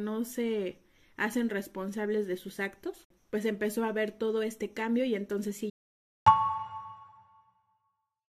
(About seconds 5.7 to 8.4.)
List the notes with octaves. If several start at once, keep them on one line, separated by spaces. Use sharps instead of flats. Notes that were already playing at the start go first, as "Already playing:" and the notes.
A5 C#6